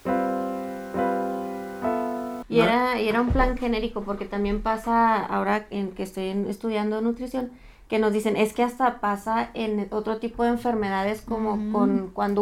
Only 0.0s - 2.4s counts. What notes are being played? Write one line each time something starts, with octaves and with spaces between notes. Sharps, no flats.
G3 C4 F4 B4
G3 C4 F4 B4
B3 F4 A4 E5